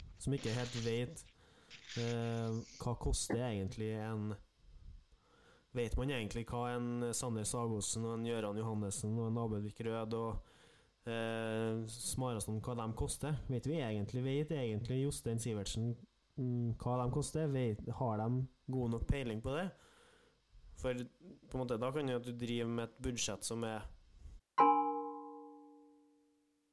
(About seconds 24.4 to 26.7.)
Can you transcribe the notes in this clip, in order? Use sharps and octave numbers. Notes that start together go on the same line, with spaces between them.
D4 A#4 G#5 B5 C6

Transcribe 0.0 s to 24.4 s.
Som ikke helt vet eh, hva koster egentlig en Vet man egentlig hva en Sander Sagosen og en Gøran Johannessen og en Abelvik Rød og eh, Smarason hva de koster? Vet vi egentlig Vet egentlig Jostein Sivertsen mm, hva de koster? Vet, har de god nok peiling på det? For på en måte, da kan jo at du driver med et budsjett som er